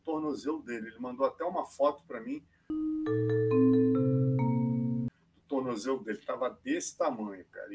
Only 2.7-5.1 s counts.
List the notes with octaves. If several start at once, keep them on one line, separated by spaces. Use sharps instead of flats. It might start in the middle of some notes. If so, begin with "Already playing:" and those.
Already playing: D#4
A#2 A4
A4
C4 A4
A4
C3
A#3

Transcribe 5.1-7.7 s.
do tornozelo dele, estava desse tamanho, cara.